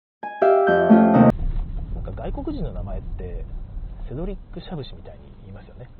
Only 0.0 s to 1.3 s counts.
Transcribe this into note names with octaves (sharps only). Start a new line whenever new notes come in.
G#5
G4 E5 F5
F2 G6
A3 C#4 F4
D#2 C3 D#4